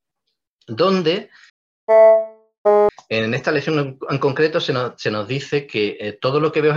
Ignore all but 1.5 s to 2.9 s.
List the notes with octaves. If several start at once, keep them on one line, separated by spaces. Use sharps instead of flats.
A3
G#3